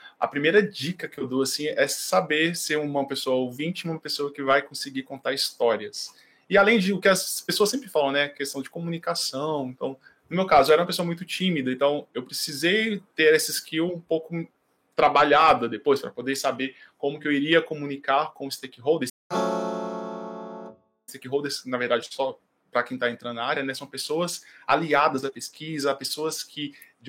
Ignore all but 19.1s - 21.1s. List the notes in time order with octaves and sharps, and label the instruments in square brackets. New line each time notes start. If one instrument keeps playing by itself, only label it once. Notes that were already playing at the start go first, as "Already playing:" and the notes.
[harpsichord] F3 F#3 A3 C#4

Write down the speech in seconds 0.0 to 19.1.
a primeira dica que eu dou, assim, é saber ser uma pessoa ouvinte, uma pessoa que vai conseguir contar histórias. E além de o que as pessoas sempre falam, né? Questão de comunicação. Então, no meu caso, eu era uma pessoa muito tímida, então eu precisei ter essa skill um pouco trabalhada depois para poder saber como que eu iria comunicar com stakeholders.